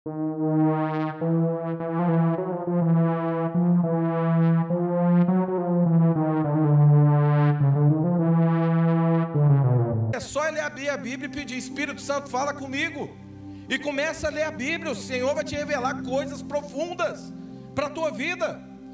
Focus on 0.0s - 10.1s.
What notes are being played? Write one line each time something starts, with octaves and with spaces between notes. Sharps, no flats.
D#3
E3
E3
F3
E3
F#3
F3
F3
E3
F3
E3
F3
F#3
F#3
F3
E3
D#3
D3
D#3
D3
C#3
D3
D#3
F3
E3
D3
C#3
B2
A#2
A2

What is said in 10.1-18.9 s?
É só ele abrir a Bíblia e pedir: Espírito Santo, fala comigo. E começa a ler a Bíblia. O Senhor vai te revelar coisas profundas para a tua vida.